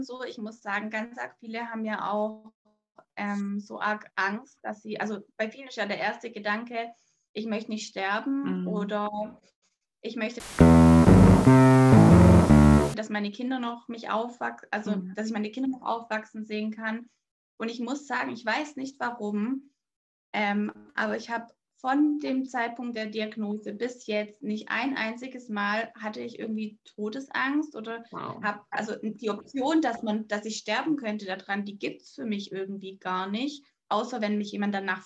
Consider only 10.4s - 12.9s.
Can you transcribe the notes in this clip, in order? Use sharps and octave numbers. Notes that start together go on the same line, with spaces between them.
E2
G#1 F#2
C3
A2 E3
F2 A2
D2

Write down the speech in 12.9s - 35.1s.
dass meine Kinder noch mich aufwachsen, also mhm. dass ich meine Kinder noch aufwachsen sehen kann. Und ich muss sagen, ich weiß nicht warum, ähm, aber ich habe von dem Zeitpunkt der Diagnose bis jetzt nicht ein einziges Mal hatte ich irgendwie Todesangst oder wow. habe also die Option, dass man, dass ich sterben könnte daran, die gibt es für mich irgendwie gar nicht. Außer wenn mich jemand danach